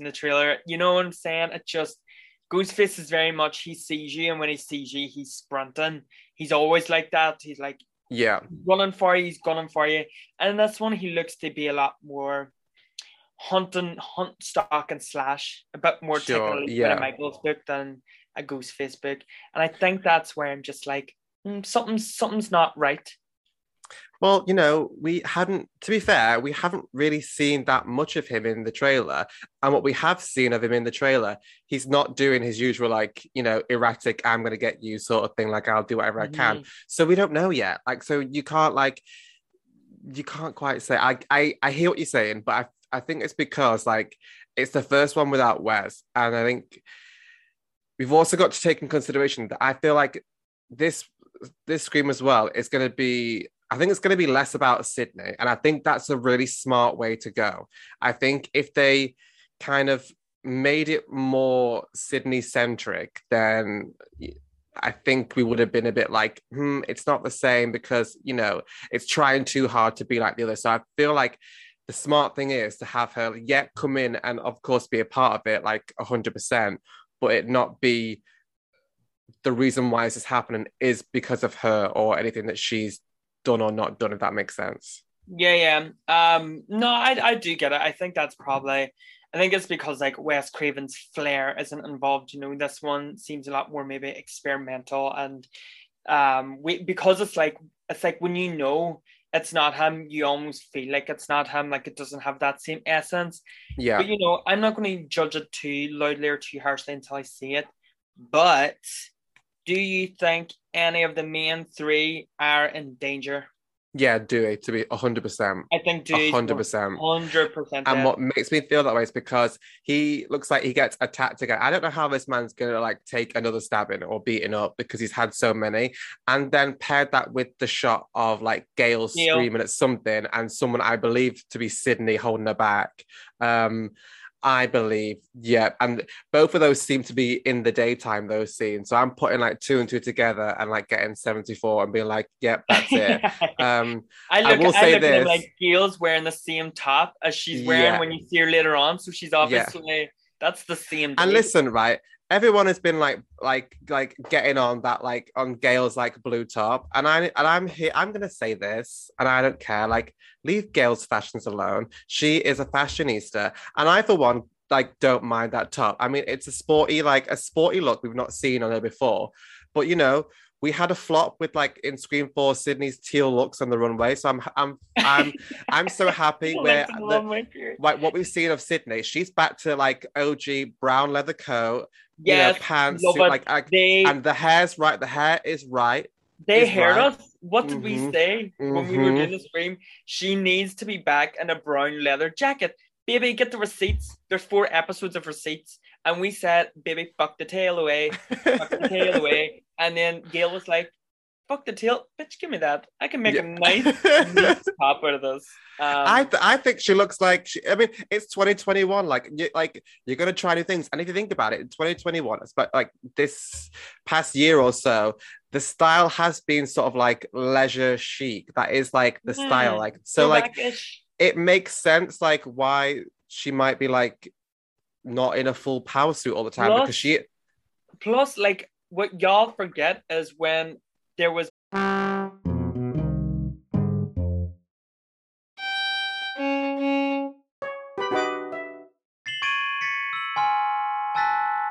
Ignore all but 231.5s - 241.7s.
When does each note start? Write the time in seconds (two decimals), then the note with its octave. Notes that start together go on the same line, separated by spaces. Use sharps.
231.74 G3
232.45 F2 B2
232.75 B2
232.95 C2 D#3
233.74 G#2 D3 G3 G#3
234.16 F2
235.60 G5
236.36 C#4
236.78 C#4
237.62 C#5
237.98 G4 B4 B5
238.11 D4 F#4 G4 B4 D#5 D6
238.52 E5
239.26 A6 C7 E7 F#7 G7
239.42 C#6 G#6 A6 D7 D#7 F#7
239.81 A6 B6 C#7
240.13 E6 F#7
240.36 G#5 C6 F6
241.15 G#5 A5 E6 F#6 A6 B6